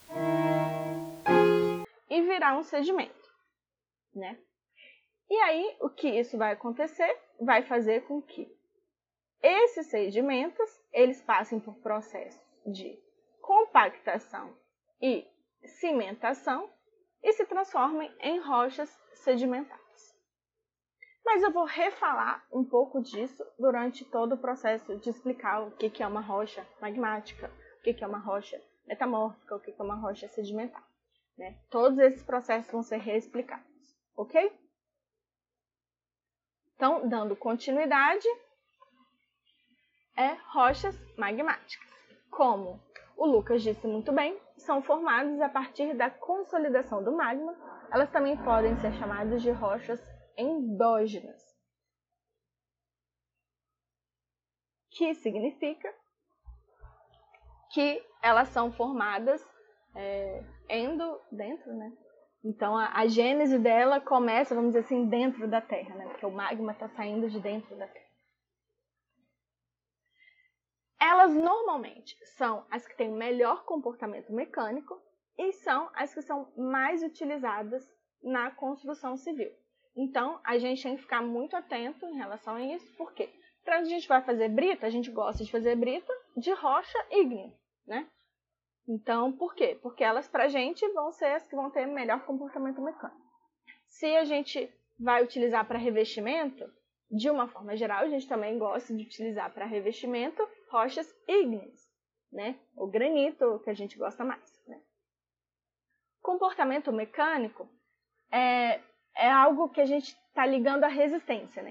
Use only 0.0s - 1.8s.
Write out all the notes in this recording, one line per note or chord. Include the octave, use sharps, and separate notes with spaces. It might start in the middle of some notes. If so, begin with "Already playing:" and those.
D#3 E4
F3 G#4 G#5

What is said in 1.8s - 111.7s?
e virar um sedimento. Né? E aí, o que isso vai acontecer? Vai fazer com que esses sedimentos eles passem por processos de compactação e cimentação, e se transformem em rochas sedimentares. Mas eu vou refalar um pouco disso durante todo o processo de explicar o que é uma rocha magmática, o que é uma rocha metamórfica, o que é uma rocha sedimentar. Né? Todos esses processos vão ser reexplicados, ok? Então, dando continuidade, é rochas magmáticas. Como o Lucas disse muito bem, são formadas a partir da consolidação do magma. Elas também podem ser chamadas de rochas endógenas, que significa que elas são formadas é, endo, dentro, né? Então a, a gênese dela começa, vamos dizer assim, dentro da Terra, né? Porque o magma está saindo de dentro da Terra. Elas normalmente são as que têm melhor comportamento mecânico e são as que são mais utilizadas na construção civil. Então, a gente tem que ficar muito atento em relação a isso, porque quando a gente vai fazer brita, a gente gosta de fazer brita de rocha ígnea, né? Então, por quê? Porque elas, pra gente, vão ser as que vão ter melhor comportamento mecânico. Se a gente vai utilizar para revestimento, de uma forma geral, a gente também gosta de utilizar para revestimento rochas ígneas, né? O granito, que a gente gosta mais. Né? Comportamento mecânico é, é algo que a gente está ligando à resistência, né?